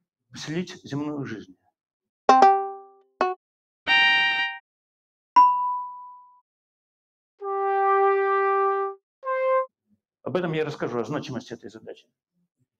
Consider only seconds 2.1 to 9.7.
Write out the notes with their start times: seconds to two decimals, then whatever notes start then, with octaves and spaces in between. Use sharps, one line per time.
2.29 C4
2.42 G4
3.21 F#4
3.87 G5 A#5
5.36 B5
7.42 G4
9.26 C5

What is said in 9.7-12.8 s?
Об этом я расскажу, о значимости этой задачи.